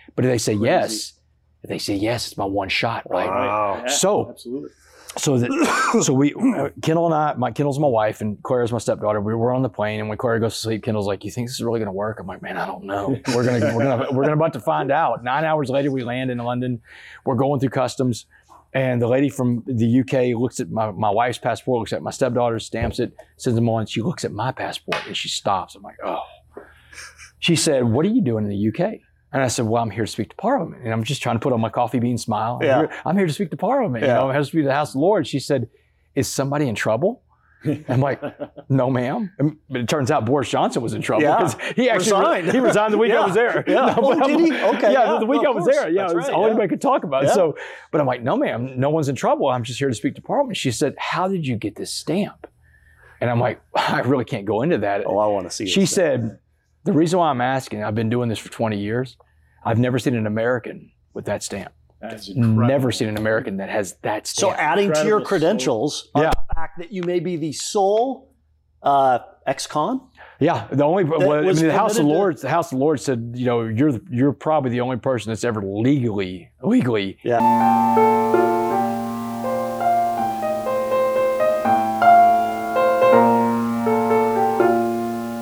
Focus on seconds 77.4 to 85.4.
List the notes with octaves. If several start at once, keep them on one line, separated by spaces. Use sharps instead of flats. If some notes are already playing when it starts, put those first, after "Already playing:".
Already playing: A#2 A5
G5
A4
F4
A#2 G4
C5
F5
A2 G5
D#5
C5
C5
C5
D#5
A2 G5
F5
C5
C5
A#2 A#4
A4
A4
G4
A#2 F4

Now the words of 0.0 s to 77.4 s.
But if they say yes, if they say yes, it's my one shot, right? Wow. Yeah, So- absolutely. So that, so we, uh, Kendall and I, my Kendall's my wife and Claire's my stepdaughter. We were on the plane and when Claire goes to sleep, Kendall's like, "You think this is really going to work?" I'm like, "Man, I don't know. We're gonna, we're gonna, we're gonna about to find out." Nine hours later, we land in London. We're going through customs, and the lady from the UK looks at my, my wife's passport, looks at my stepdaughter, stamps it, sends them on. She looks at my passport and she stops. I'm like, "Oh." She said, "What are you doing in the UK?" And I said, "Well, I'm here to speak to Parliament, and I'm just trying to put on my coffee bean smile. I'm, Yeah. here, I'm here to speak to Parliament. Yeah. You know, I'm here to speak to the House of Lords." She said, "Is somebody in trouble?" I'm like, "No, ma'am." And it turns out Boris Johnson was in trouble Yeah. because he actually Resigned. he resigned the week I was there. Yeah. Oh, but Oh, did he? Okay, Yeah, yeah, the week I was course. there. Yeah, That's it was right, all yeah. anybody could talk about. Yeah. So, but I'm like, "No, ma'am. No one's in trouble. I'm just here to speak to Parliament." She said, "How did you get this stamp?" And I'm like, "I really can't go into that." Oh, I want to see. It. She said, the reason why I'm asking, I've been doing this for 20 years. I've never seen an American with that stamp. That's incredible. Never seen an American that has that stamp. So stamp. adding to your credentials are Yeah. the fact that you may be the sole uh, ex-con. yeah, the only well, I mean, the House of permitted to- Lords, the House of Lords said, you know, you're you're probably the only person that's ever legally legally Yeah.